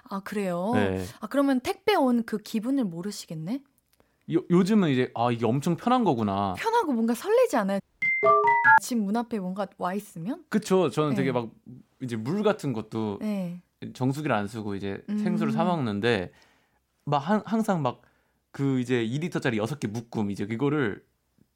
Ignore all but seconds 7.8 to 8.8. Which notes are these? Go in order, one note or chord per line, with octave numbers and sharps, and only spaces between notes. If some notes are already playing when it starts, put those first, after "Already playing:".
C7
G#4 E5 D6
A#5 B6
A5 F6 F#6 G#6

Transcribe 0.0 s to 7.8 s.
아 그래요? 네. 아 그러면 택배 온 그 기분을 모르시겠네? 요, 요즘은 이제 아 이게 엄청 편한 거구나. 편하고 뭔가 설레지 않아요?